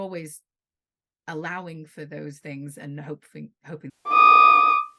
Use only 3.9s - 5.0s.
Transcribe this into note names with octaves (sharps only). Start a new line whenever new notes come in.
D6 D#6